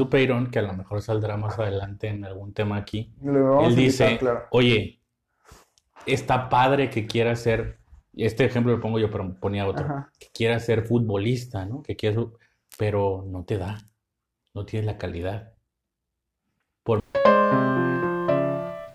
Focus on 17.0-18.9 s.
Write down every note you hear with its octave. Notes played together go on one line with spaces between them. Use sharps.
C#5
G#3 C5 D5
C3
F3
F3
C#3 D5 E5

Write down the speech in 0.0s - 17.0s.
Dupeirón, que a lo mejor saldrá más adelante en algún tema aquí, él dice, claro. oye, está padre que quiera ser, este ejemplo lo pongo yo, pero ponía otro, Ajá. que quiera ser futbolista, ¿no? Que quiera, pero no te da. No tienes la calidad. Por